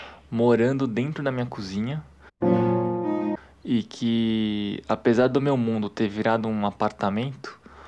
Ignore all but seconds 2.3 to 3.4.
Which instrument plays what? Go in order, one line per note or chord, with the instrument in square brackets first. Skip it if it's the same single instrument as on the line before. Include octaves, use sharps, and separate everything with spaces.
[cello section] A#2 F#3 C#4 [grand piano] F3
[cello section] G#3 D#4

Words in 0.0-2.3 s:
morando dentro da minha cozinha